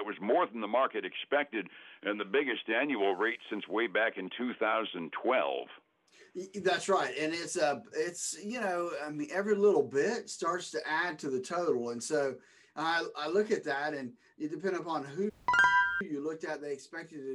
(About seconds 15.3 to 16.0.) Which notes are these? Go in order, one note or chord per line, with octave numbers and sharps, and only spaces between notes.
B5
F6
G6
B5